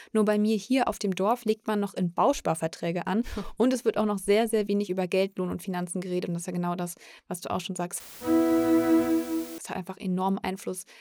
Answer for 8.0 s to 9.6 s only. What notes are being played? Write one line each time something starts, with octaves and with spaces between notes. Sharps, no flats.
B3 E4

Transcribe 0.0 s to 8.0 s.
Nur bei mir hier auf dem Dorf legt man noch in Bausparverträge an und es wird auch noch sehr, sehr wenig über Geld, Lohn und Finanzen geredet. Und das ist ja genau das, was du auch schon sagst.